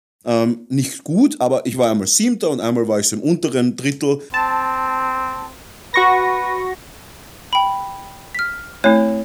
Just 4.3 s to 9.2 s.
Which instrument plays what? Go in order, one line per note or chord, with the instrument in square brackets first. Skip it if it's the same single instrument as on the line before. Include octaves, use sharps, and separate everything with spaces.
[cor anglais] C4 [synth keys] A5
[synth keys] F#4 C#6 A#6 [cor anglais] B4
[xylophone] G5 B5
F6 B6
[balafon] A3 C4 E4 [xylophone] C#5